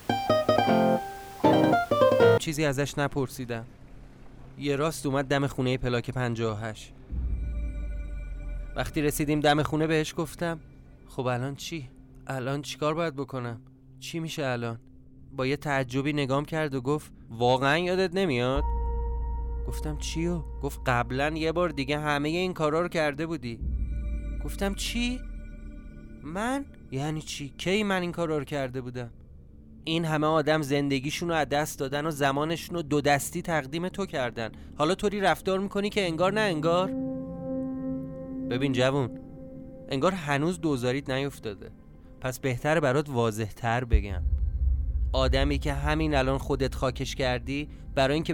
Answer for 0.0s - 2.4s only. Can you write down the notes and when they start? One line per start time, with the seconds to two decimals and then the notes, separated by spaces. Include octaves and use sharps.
0.09 G5
0.30 D#5
0.49 D#5
0.58 G5
0.67 C3 F3 A3
1.44 C3 D#3 G3 C4 D#4 A5
1.53 G5
1.64 G5
1.72 F5
1.91 D5
2.01 C5
2.12 C5
2.20 A2 F3 A3 A#4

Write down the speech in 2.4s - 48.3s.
چیزی ازش نپرسیدم یه راست اومد دم خونه پلاک 58 وقتی رسیدیم دم خونه بهش گفتم خب الان چی؟ الان چیکار باید بکنم؟ چی میشه الان؟ با یه تعجبی نگام کرد و گفت واقعا یادت نمیاد؟ گفتم چیو؟ گفت قبلا یه بار دیگه همه این کارا رو کرده بودی گفتم چی؟ من؟ یعنی چی؟ کی من این کارا رو کرده بودم؟ این همه آدم زندگیشون رو از دست دادن و زمانشون رو دو دستی تقدیم تو کردن. حالا طوری رفتار می‌کنی که انگار نه انگار. ببین جوون انگار هنوز دوزاریت نیفتاده پس بهتر برات واضح تر بگم. آدمی که همین الان خودت خاکش کردی برای اینکه